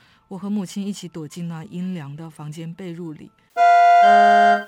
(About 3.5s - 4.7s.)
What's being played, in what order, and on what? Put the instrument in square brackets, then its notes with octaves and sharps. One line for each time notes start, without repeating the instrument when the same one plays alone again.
[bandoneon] B4 [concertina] F5
[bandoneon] G#3 G6